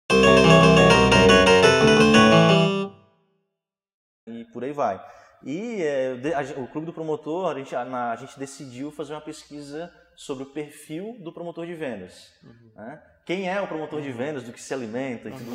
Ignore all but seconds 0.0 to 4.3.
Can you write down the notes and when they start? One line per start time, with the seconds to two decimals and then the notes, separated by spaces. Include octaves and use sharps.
0.10 C2 C5
0.23 C3 C#5
0.37 C5
0.44 E3
0.50 C#5
0.61 C2 C5
0.77 B2 C#5
0.90 C2 A#4 C5
1.12 F#2 A#4 C5
1.29 F#2 B4 C#5
1.46 F#2 A#4 C5
1.63 C3 A4 B4
1.81 D2
1.87 B4
1.97 D2 C5
2.14 A2 B4 C#5
2.32 E3
2.49 G3